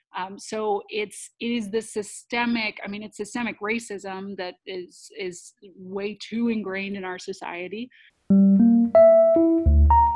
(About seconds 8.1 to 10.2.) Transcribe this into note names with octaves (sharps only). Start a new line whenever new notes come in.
G3
A#3
E5
E4
D2
A#5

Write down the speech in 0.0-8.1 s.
Um, so it's it is the systemic. I mean, it's systemic racism that is is way too ingrained in our society.